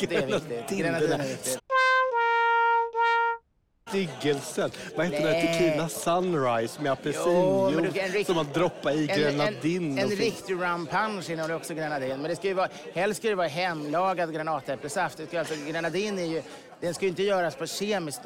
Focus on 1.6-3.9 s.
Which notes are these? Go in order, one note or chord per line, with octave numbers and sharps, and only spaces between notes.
C5
A#4
A#4